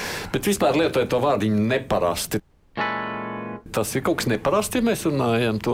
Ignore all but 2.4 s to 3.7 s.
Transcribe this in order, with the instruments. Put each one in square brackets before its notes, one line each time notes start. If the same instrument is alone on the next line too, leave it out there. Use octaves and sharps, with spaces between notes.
[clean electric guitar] A#2 E3 G#3 C#4 A4 B4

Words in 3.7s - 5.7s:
Tas ir kaut kas neparasts, ja mēs runājam